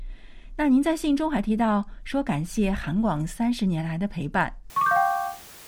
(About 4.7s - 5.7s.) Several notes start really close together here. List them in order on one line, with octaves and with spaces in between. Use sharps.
C#6 D6 G6 F5 G5